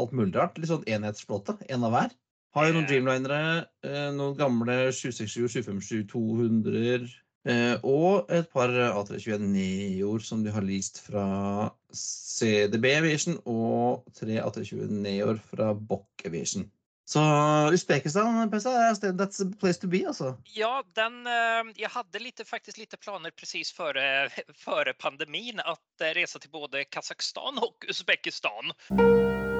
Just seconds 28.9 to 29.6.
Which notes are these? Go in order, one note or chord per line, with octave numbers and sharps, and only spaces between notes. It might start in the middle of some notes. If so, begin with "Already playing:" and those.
Already playing: C2
A#4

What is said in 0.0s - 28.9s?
alt mulig rart. Litt sånn enhetsflåte, en av hver. Har jo noen. Dreamlinere, eh, noen gamle 767, 757, 200 Eh, og et par A321 Neoer som de har least fra CDB Aviation, og tre A320 Neoer fra Bock Aviation. Så Usbekistan, Pessa, that's a place to be, altså. Ja, den, jeg hadde litt, lite, faktiskt lite planer precis før pandemien pandemin reise til både Kazakstan og Uzbekistan.